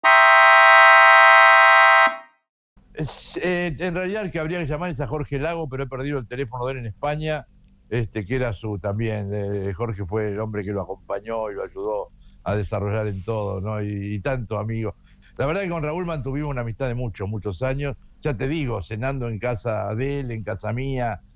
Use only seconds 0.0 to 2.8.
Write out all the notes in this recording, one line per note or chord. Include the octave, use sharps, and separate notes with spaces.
E5 G5 A#5 C6 C#6 D#6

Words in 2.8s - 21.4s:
Es, eh, en realidad el que habría que llamar es a Jorge Lago, pero he perdido el teléfono de él en España, este que era su también, eh, Jorge fue el hombre que lo acompañó y lo ayudó a desarrollar en todo, ¿no? Y, y tanto amigo. La verdad que con Raúl mantuvimos una amistad de muchos, muchos años. Ya te digo, cenando en casa de él, en casa mía,